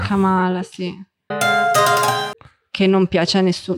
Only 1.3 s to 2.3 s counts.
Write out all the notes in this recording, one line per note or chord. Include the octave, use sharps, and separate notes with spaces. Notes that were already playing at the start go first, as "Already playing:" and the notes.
Already playing: D3 G#3
F5
D3 G#3 D#5
F5
F5
G#5
G5